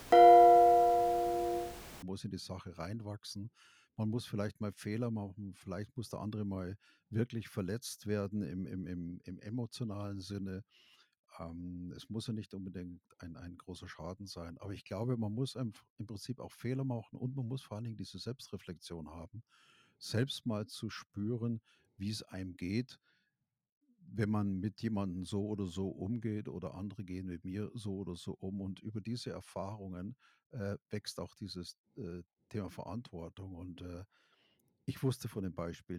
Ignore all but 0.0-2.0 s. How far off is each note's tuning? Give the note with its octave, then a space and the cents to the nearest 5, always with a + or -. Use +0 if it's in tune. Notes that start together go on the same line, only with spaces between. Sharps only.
F4 +0 B4 -45 F5 +0